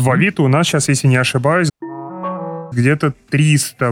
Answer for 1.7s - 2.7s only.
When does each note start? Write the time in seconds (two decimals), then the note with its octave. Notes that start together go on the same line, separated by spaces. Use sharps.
1.82 C#3 E4
2.10 F#3
2.23 C#5 A5 C#6
2.37 E3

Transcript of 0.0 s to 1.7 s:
в Авито у нас сейчас, если не ошибаюсь,